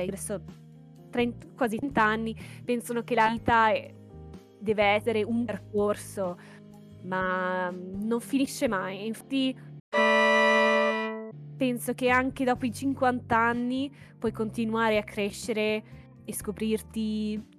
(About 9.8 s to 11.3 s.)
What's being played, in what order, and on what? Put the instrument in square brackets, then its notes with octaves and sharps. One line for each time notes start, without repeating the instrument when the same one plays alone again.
[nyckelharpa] A3 [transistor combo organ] D5 [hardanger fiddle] B5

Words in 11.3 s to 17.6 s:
penso che anche dopo i 50 anni puoi continuare a crescere e scoprirti